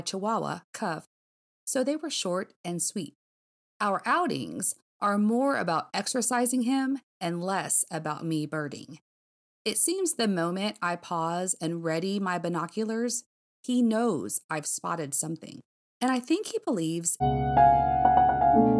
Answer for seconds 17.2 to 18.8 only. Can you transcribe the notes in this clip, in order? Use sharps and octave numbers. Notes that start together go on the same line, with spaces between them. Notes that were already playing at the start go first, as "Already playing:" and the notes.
Already playing: C#2 B2 G#3 F#5
F5 G#5
F#5
F#5
F#5
F5 G#5
B2 A3 D4